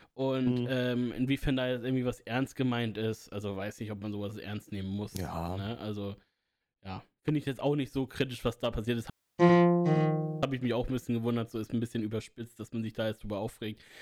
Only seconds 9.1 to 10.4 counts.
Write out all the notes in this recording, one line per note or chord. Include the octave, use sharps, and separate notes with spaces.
F3
D#3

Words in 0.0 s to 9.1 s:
Und Mhm. ähm, inwiefern da jetzt irgendwie was ernst gemeint ist, also weiß nicht, ob man sowas ernst nehmen muss. Ja. Ne? Also, ja, finde ich jetzt auch nicht so kritisch, was da passiert ist.